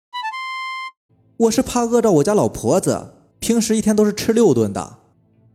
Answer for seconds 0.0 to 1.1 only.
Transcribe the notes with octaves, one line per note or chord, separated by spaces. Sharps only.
B5
A5
C6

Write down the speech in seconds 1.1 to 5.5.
我是怕饿着我家老婆子。平时一天都是吃六顿的，